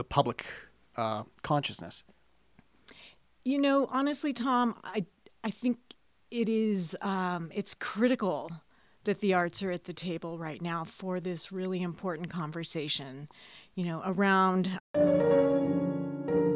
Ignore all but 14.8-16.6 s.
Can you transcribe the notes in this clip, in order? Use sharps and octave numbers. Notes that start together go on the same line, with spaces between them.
G2 D3 F3 D5
C#5
A#4
C#4 C#5
G2 D3 F3
G2 D3 F3 A#4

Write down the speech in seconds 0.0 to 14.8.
public uh, consciousness. You know, honestly, Tom, I, I think it is um, it's critical that the arts are at the table right now for this really important conversation, you know, around